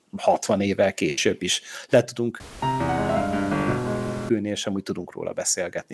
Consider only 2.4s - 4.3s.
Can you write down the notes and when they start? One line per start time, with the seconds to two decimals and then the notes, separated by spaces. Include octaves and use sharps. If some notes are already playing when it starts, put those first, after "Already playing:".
2.62 C3 A#5
2.80 E2
2.89 F#5
2.97 G#3
3.09 E5
3.15 G2 F5
3.33 G2
3.51 G1
3.68 B2
3.86 G#3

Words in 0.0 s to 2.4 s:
60 évvel később is le tudunk